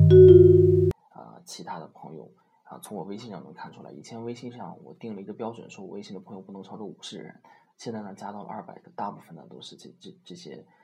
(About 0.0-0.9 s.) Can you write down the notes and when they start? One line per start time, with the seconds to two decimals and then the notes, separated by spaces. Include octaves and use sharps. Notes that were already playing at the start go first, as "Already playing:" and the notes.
Already playing: G2 D#3
0.11 F#4
0.28 F4